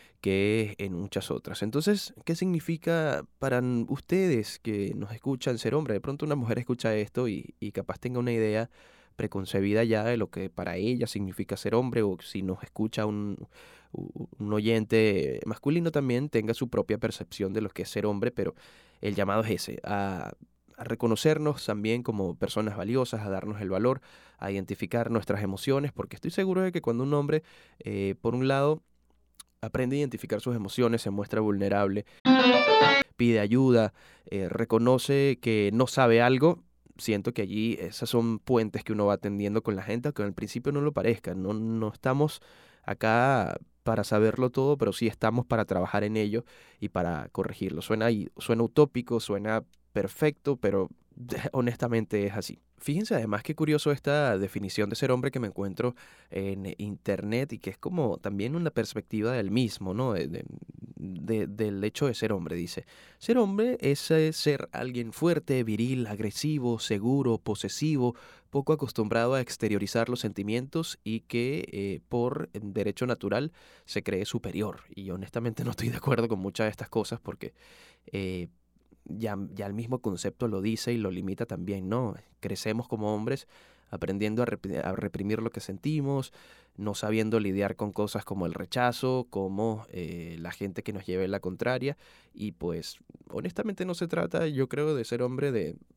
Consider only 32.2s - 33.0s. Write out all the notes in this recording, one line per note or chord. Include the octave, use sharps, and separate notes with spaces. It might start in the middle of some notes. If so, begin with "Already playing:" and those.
C4
B3
D5
A4
C#4